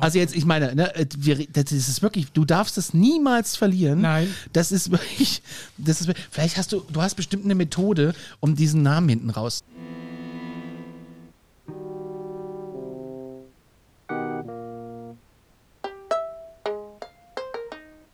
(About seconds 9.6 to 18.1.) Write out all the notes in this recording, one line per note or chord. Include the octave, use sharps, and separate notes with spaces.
F2 E3 B3
D#3 G3 F#4
C3
B2 D#3 G4 F#5
A#2 A#3
G4
E5
G#3
F5
C5
A#4
D#4